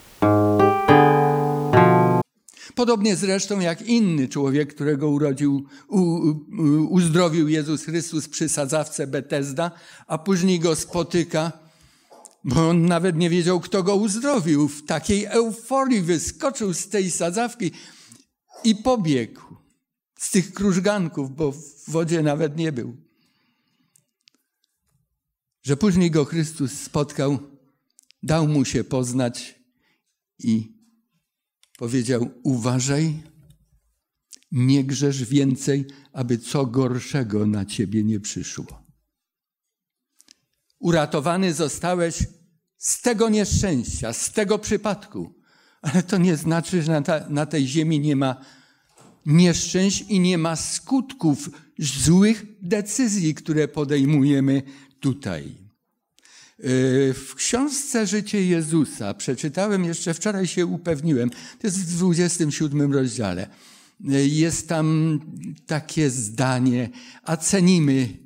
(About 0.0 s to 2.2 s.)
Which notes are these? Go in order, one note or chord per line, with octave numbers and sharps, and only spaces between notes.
G#2
G4
D3 B3 G#4 G5
B2 F3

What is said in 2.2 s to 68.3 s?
Podobnie zresztą jak inny człowiek, którego urodził, uzdrowił Jezus Chrystus przy sadzawce Betesda, a później go spotyka, bo on nawet nie wiedział, kto go uzdrowił. W takiej euforii wyskoczył z tej sadzawki i pobiegł z tych krużganków, bo w wodzie nawet nie był. Że później go Chrystus spotkał, dał mu się poznać i powiedział: Uważaj, nie grzesz więcej, aby co gorszego na ciebie nie przyszło. Uratowany zostałeś z tego nieszczęścia, z tego przypadku. Ale to nie znaczy, że na, ta, na tej ziemi nie ma nieszczęść i nie ma skutków złych decyzji, które podejmujemy tutaj. E, w książce Życie Jezusa, przeczytałem jeszcze wczoraj się upewniłem, to jest w 27 rozdziale. E, jest tam takie zdanie, a cenimy